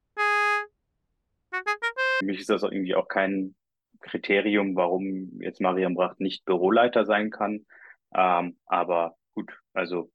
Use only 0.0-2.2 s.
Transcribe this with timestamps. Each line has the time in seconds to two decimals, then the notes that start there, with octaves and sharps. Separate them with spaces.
0.18 G#4
1.53 F#4
1.67 G#4
1.83 A#4
1.98 C5